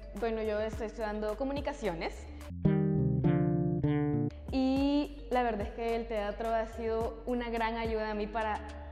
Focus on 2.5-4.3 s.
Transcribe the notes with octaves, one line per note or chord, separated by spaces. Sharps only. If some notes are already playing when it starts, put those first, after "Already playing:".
Already playing: F2
D#3 G3
D2 C3
D3 F3
D3
A#2